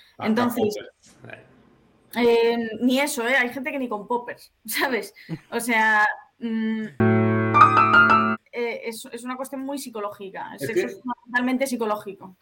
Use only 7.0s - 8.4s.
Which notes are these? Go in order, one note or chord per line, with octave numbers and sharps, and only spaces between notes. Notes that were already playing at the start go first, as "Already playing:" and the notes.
Already playing: A2 F#3 A3
D6
D#6
E6
F6
E6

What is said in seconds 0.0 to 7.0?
Entonces, eh, ni eso, ¿eh? hay gente que ni con poppers, ¿sabes? O sea, mm,